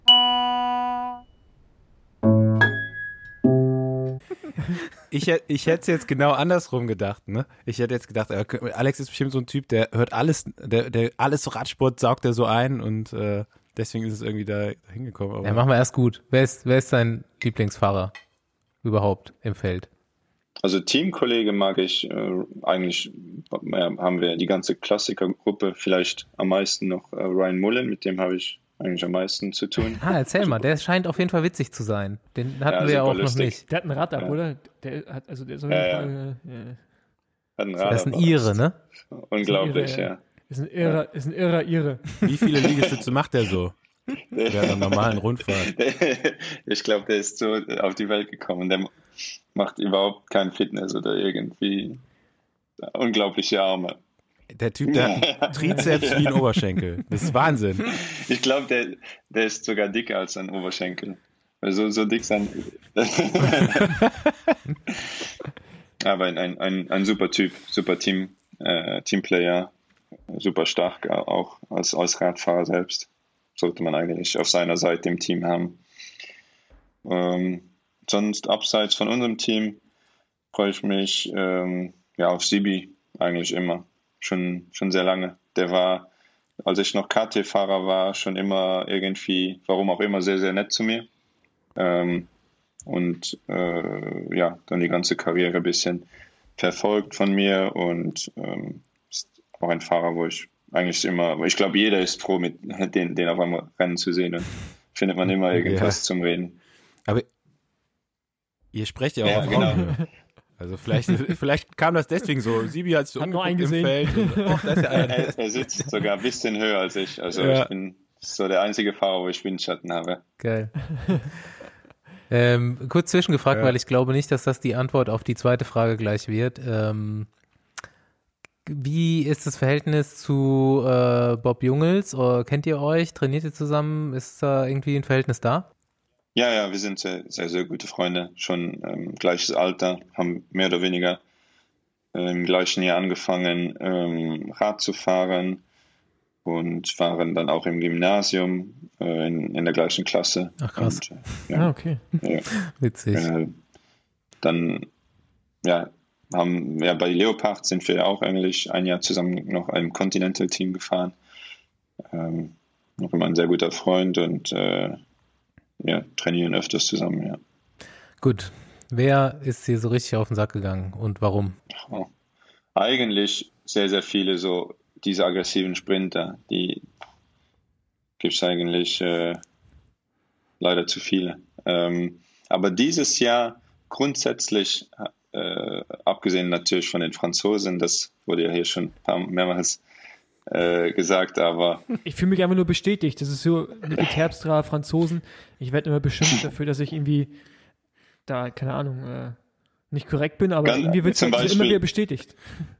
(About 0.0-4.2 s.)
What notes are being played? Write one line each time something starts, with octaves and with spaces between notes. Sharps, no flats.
B3 F#7
A2
G#6
C3